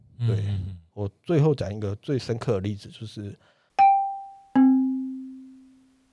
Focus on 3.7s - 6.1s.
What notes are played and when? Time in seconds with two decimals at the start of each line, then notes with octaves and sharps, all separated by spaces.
3.79 G5
4.56 C4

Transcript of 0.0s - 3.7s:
对，我最后讲一个最深刻的例子，就是